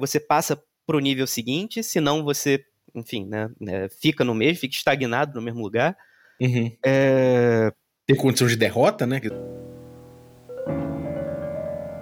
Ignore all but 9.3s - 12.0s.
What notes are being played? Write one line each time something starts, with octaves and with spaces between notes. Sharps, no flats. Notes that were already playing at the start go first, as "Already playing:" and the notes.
Already playing: E2 B2 G3 B3 D4 B4
B4
C5
F1 D#2 C#3 E3 C#5
D5
C#5
D5
D5
D#5
D5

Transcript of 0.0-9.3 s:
você passa para o nível seguinte, senão você, enfim, né, né, fica no mesmo, fica estagnado no mesmo lugar. Uhum. É, ter condição de derrota, né? Que